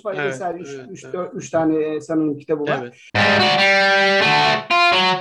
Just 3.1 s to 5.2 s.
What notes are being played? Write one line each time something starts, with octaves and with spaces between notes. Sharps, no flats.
G#2 G3
F#4 D5
G3
A3 F#4
F4
F#3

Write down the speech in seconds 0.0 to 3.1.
evet, vesaire 3 evet, üç, evet. üç tane e, sanırım kitabı var. Evet.